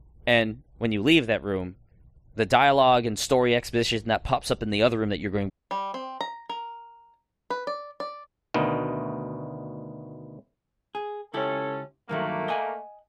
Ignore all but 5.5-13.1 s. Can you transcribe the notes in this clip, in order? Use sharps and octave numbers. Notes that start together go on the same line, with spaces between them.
G3
C4
A#5
A#4
B4
D5
D5
D2 B2 D#3
G#4
C#2 C#4 E4 G4 A4
G2 D#3 F#3 A3 A#3
D#5 F#5 G#5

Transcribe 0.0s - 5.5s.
And when you leave that room, the dialogue and story exposition that pops up in the other room that you're going